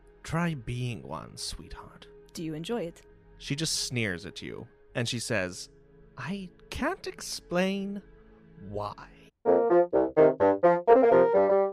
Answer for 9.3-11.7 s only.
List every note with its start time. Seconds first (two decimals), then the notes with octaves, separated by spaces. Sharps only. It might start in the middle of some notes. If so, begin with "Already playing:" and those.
9.46 F2 A#3
9.70 F3
9.93 C2
10.17 C3 D#3
10.40 G2
10.64 F3
10.88 F2 A#3
10.95 C4
11.02 A#3
11.11 C3 F3 A#4
11.34 G2 G3
11.50 G3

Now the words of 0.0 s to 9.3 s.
Try being one, sweetheart. Do you enjoy it? She just sneers at you, and she says, I can't explain why,